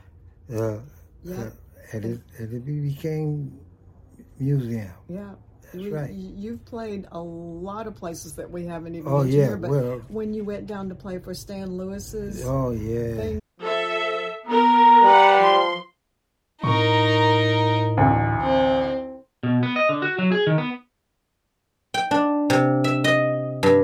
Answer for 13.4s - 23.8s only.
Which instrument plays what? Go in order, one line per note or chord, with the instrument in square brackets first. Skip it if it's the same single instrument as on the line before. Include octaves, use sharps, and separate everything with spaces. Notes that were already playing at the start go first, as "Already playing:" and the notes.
[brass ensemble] F3 [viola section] A4 E5
[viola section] B3 A#4 [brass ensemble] A#5
[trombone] G3 [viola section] B4 F#5
[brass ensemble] F3 [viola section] C6
[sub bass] A2 [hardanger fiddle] D#4 A#4 [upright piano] C#6
[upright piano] A1 D2
[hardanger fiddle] C4
[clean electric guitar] B2
B3
D#5
D3
F#4
F#3
G#4
D#3
B3
[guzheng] G5
D4
C3
E5
D#5
G2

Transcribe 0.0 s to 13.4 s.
Uh, yeah. Uh, at at the BB King Museum. Yeah. That's we, right. You've played a lot of places that we haven't even oh, yeah. Here, but well, when you went down to play for Stan Lewis's oh yeah thing